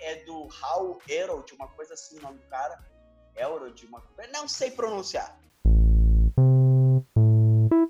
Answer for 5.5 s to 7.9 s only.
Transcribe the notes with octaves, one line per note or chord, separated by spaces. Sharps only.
A1
C3
A2
E4